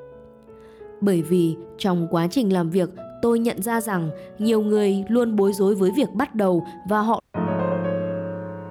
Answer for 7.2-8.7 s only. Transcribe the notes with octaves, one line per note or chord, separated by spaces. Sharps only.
G#2 F3 A3 D#5
C#5
C5
C5
C#5